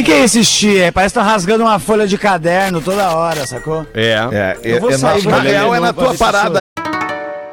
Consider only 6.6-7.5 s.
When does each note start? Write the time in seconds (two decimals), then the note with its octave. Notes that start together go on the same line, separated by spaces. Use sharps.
6.77 E4
6.85 D#4
6.93 F#4
7.01 A4
7.09 D5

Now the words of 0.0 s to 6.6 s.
que, que é esse chi? É, parece que tá rasgando uma folha de caderno toda hora, sacou? É. É, é, Eu vou é na, sair, na vou real ler, é na tua parada